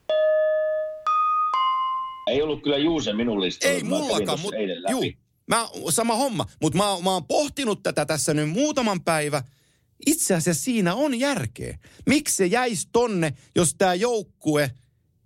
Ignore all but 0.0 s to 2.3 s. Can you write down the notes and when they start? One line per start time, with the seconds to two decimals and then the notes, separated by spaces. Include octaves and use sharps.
0.09 D#5
1.07 D#6
1.54 C6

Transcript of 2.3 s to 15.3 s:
Ei ollut kyllä Juuse minun listalla. Ei mullakaan, mutta mä, sama homma. Mutta mä, mä oon pohtinut tätä tässä nyt muutaman päivä. Itse asiassa siinä on järkeä. Miksi se jäisi tonne, jos tämä joukkue